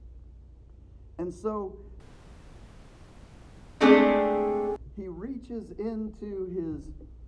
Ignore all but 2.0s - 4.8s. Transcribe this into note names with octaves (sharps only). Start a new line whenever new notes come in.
G#3 A3 C4 D4 G4 G#4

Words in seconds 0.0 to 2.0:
And so